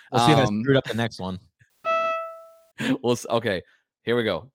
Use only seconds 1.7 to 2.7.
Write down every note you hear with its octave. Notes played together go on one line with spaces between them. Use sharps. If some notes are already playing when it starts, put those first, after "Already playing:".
E5